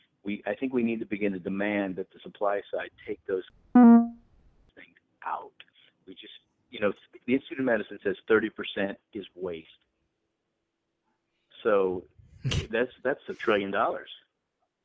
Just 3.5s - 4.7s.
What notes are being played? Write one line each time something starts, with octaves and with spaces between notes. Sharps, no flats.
B3
A#3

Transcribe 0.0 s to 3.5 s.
We I think we need to begin to demand that the supply side take those